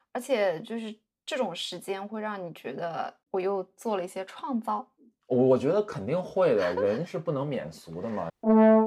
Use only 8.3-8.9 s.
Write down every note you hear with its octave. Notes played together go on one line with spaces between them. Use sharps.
A3